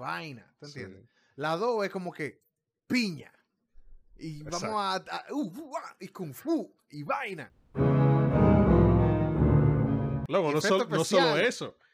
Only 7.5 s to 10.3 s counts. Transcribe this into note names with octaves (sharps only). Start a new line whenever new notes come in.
E2 C#3 E3 G#3
A1 D#2 B2 D#3 G3 G#3
C2 A2 E3 F3
D#3
A1 D2 A#2
C#3